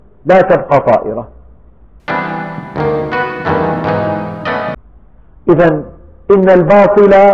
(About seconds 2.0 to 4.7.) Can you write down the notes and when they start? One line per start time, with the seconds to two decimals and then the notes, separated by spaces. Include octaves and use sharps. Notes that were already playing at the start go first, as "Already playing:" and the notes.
2.08 E3 G3 B3 C4 D4
2.76 D2 D#3 A#3
3.12 B3 F#4 B4
3.45 E2 G2 D#3 E3 A3
3.84 G#2 B2 E3 D#4
4.45 A3 B3 C#4 D5 D#5